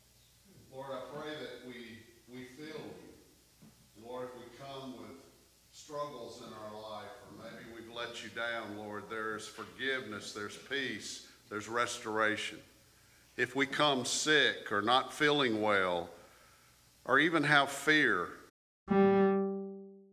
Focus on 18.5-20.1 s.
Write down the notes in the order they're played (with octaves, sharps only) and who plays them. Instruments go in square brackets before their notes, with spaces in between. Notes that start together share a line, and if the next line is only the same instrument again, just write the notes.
[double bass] G3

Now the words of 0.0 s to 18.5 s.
Lord, I pray that we, we feel you. Lord, if we come with struggles in our life, or maybe we've let you down, Lord, there's forgiveness, there's peace, there's restoration. If we come sick or not feeling well, or even have fear